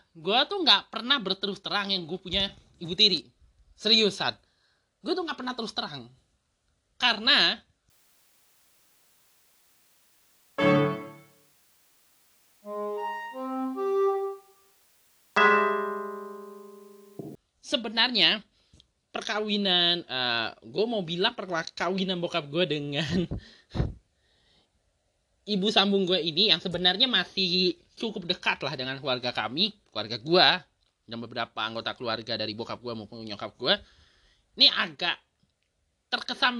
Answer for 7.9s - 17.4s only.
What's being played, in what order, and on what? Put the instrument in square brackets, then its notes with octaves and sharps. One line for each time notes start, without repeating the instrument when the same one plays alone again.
[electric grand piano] A2 C#5 [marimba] D3 F#3 D4 [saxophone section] A4
[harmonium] G#3
A#5
C4
G4
[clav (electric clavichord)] G3 G#3 E5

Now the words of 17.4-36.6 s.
sebenarnya perkawinan uh, gue mau bilang perkawinan bokap gue dengan ibu sambung gue ini yang sebenarnya masih cukup dekat lah dengan keluarga kami keluarga gue dan beberapa anggota keluarga dari bokap gue maupun nyokap gue. Ini agak terkesan